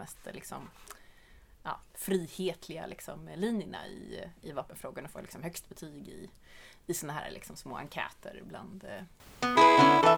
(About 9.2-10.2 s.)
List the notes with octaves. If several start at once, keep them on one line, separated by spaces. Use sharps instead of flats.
B3
E4 G#4 B4
D3 B3 C#4
E3 A4 E5